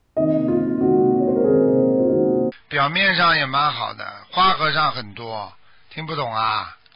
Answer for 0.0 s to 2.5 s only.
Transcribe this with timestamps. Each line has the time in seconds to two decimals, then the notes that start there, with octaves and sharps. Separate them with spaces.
0.16 C3 D#3 A#3 D#4 D#5
0.48 F4
0.80 C3 D#3 A#3 D#4 F#4
1.20 C#5
1.28 C5
1.36 A#4
1.44 C3 D#3 A#3 D#4 G#4
1.99 F4
2.07 C3 D#3 A#3 D#4 F#4